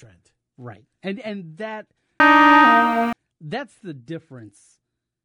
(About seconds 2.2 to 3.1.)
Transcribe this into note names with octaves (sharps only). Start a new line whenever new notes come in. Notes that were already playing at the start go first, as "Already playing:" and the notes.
Already playing: D4 D#4
A#3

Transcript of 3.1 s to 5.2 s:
that's the difference